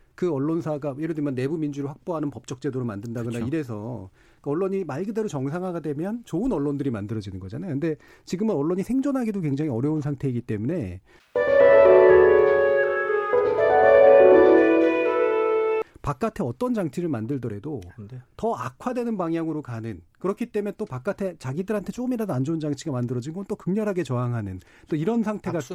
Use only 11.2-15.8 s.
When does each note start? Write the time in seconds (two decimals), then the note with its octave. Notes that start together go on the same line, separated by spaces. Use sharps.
11.35 B4 D5
11.47 C#5
11.60 B4 E5
11.72 A4
11.85 F#4 D5
12.09 G#4 C#5
12.84 A4
13.08 G#4
13.33 B4
13.45 A4
13.58 D5 E5
13.70 F#5
13.82 C#5 D5
13.95 B4
14.07 A4 B4
14.20 F#4
14.31 E4 D5
14.56 B4
14.81 B4
15.06 A4